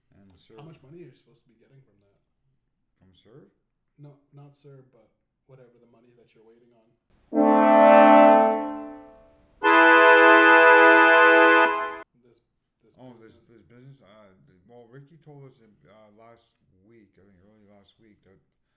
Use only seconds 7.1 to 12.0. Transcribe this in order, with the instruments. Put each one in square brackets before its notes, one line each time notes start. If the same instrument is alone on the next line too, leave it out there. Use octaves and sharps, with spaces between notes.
[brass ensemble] A3 C4 D4
[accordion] E4 G#4 B4 A5 C6